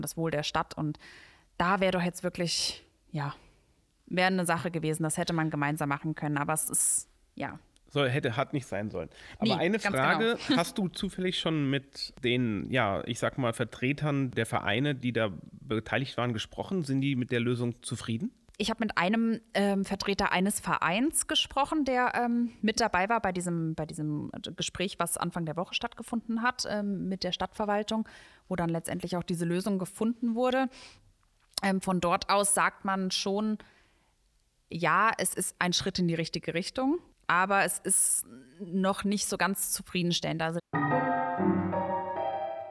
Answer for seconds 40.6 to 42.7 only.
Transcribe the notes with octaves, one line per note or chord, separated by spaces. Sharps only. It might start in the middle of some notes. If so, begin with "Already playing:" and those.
D3 G5 B5 D#6 A#6
C4 C5 F5 A5
G2 E3 F#3
C#5 D5 G5 A#5
D#5 E5 G5